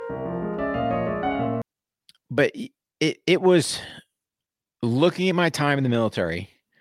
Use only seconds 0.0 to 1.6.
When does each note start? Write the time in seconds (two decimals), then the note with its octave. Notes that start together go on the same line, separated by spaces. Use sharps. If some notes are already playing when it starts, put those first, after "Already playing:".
Already playing: A#4 C5
0.09 C2
0.25 F3
0.42 G#3
0.58 C#4 D5 E5
0.74 A#2 D#5 F5
0.90 F3 C#5 D#5
1.07 G#3 D5 E5
1.22 C#4 F#5
1.31 F5
1.39 A#2 E5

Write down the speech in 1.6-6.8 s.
but it it was looking at my time in the military,